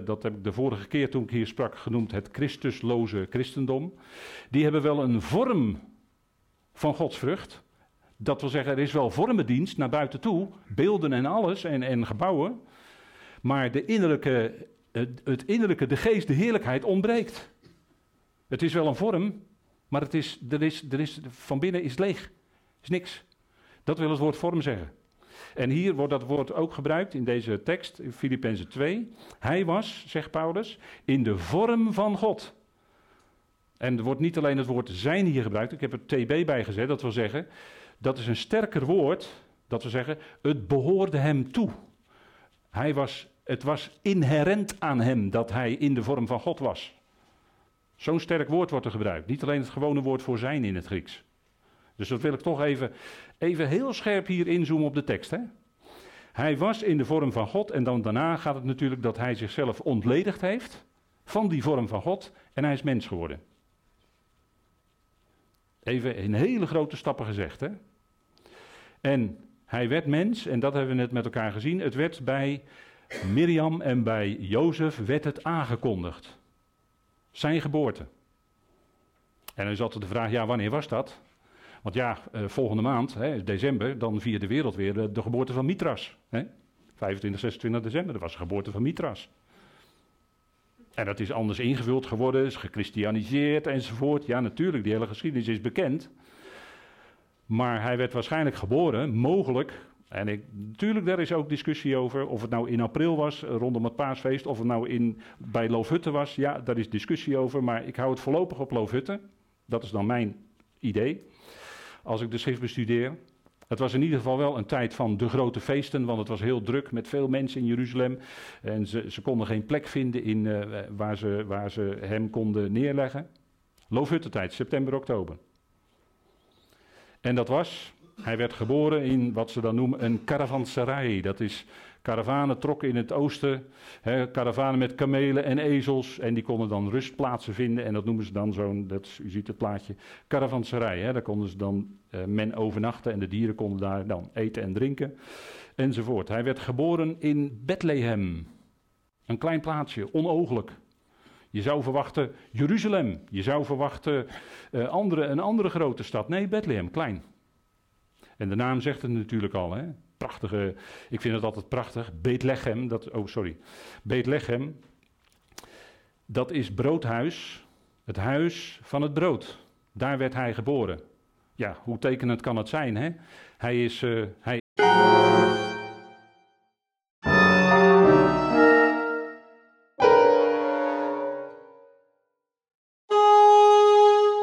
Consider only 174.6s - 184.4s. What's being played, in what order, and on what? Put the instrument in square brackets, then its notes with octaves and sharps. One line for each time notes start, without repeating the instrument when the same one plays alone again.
[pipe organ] A2 F3 F#3 [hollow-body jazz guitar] G#4 F#5 [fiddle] G5 [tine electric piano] A#5 F#6
[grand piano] F#1 A4 [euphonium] G2 [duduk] F#3 [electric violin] A5 D#6
[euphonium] G4 [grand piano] F5 A#5 D6
[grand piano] B1 D3 D5 [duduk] D#4 [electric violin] E5
[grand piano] A#3 F5 G#5 [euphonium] D#4 [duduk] A#4
[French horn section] C#3 D4 C#5 [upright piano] A#4 B4 G5
[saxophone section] G#4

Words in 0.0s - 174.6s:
dat heb ik de vorige keer toen ik hier sprak genoemd, het Christusloze christendom. Die hebben wel een vorm van Gods vrucht. Dat wil zeggen, er is wel vormendienst naar buiten toe, beelden en alles en, en gebouwen. Maar de innerlijke het, innerlijke, de geest, de heerlijkheid ontbreekt. Het is wel een vorm, maar het is, er is, er is, van binnen is leeg. is niks. Dat wil het woord vorm zeggen. En hier wordt dat woord ook gebruikt in deze tekst, in Filippenzen 2. Hij was, zegt Paulus, in de vorm van God. En er wordt niet alleen het woord zijn hier gebruikt, ik heb er TB bij gezet, dat wil zeggen, dat is een sterker woord, dat wil zeggen, het behoorde hem toe. Hij was Het was inherent aan hem dat hij in de vorm van God was. Zo'n sterk woord wordt er gebruikt. Niet alleen het gewone woord voor zijn in het Grieks. Dus dat wil ik toch even, even heel scherp hier inzoomen op de tekst. Hè? Hij was in de vorm van God en dan daarna gaat het natuurlijk dat hij zichzelf ontledigd heeft van die vorm van God en hij is mens geworden. Even in hele grote stappen gezegd. Hè? En hij werd mens en dat hebben we net met elkaar gezien. Het werd bij Miriam en bij Jozef werd het aangekondigd. Zijn geboorte. En dan is altijd de vraag, ja wanneer was dat? Want ja, eh, volgende maand, hè, december, dan viert de wereld weer de, de geboorte van Mitras. Hè? 25, 26 december, dat was de geboorte van Mitras. En dat is anders ingevuld geworden, is gechristianiseerd enzovoort. Ja, natuurlijk, die hele geschiedenis is bekend. Maar hij werd waarschijnlijk geboren, mogelijk. En ik, natuurlijk, daar is ook discussie over. Of het nou in april was, rondom het paasfeest. Of het nou in, bij Loofhutten was. Ja, daar is discussie over. Maar ik hou het voorlopig op Loofhutten. Dat is dan mijn idee als ik de schrift bestudeer. Het was in ieder geval wel een tijd van de grote feesten, want het was heel druk met veel mensen in Jeruzalem. En ze, ze konden geen plek vinden in, uh, waar, ze, waar ze hem konden neerleggen. Loofhuttentijd, september, oktober. En dat was, hij werd geboren in wat ze dan noemen een caravanserai. Dat is Karavanen trokken in het oosten, hè, karavanen met kamelen en ezels. En die konden dan rustplaatsen vinden. En dat noemen ze dan zo'n, u ziet het plaatje, caravanserij. Hè. Daar konden ze dan uh, men overnachten en de dieren konden daar dan eten en drinken. Enzovoort. Hij werd geboren in Bethlehem. Een klein plaatsje, onooglijk. Je zou verwachten Jeruzalem. Je zou verwachten uh, andere, een andere grote stad. Nee, Bethlehem, klein. En de naam zegt het natuurlijk al. Hè? prachtige, ik vind het altijd prachtig. Beetlechem, dat, oh sorry. Beetlechem, dat is broodhuis, het huis van het brood. Daar werd hij geboren. Ja, hoe tekenend kan het zijn, hè? Hij is, uh, hij